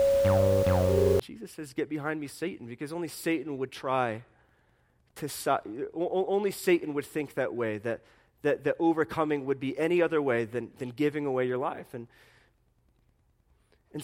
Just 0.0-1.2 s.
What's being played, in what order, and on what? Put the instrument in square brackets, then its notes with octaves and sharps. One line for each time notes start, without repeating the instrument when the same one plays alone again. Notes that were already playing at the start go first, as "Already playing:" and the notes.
Already playing: [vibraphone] C#5
[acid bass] G2
[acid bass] F#2 [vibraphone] C5
[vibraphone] G4
G#4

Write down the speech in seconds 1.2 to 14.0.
Jesus says, Get behind me, Satan, because only Satan would try to, only Satan would think that way, that, that, that overcoming would be any other way than, than giving away your life. And, and